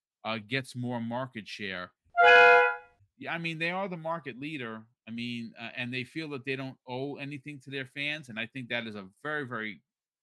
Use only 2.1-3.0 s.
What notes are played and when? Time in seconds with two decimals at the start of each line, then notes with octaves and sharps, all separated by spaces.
2.17 F5
2.21 B4
2.26 G#5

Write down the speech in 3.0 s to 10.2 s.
Yeah, I mean they are the market leader I mean, uh, and they feel that they don't owe anything to their fans, and I think that is a very, very